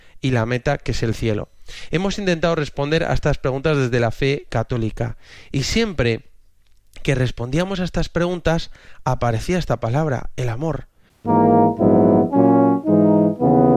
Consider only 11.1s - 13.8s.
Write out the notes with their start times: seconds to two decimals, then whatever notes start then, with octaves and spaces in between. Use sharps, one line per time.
11.24 G#1 G#2 E3 A#3
11.78 A#1 G#2 F#3 B3 E4
12.32 A#2 F#3 C#4
12.85 G#2 E3 G#3 D#4
13.39 D#2 C#3 E3 B3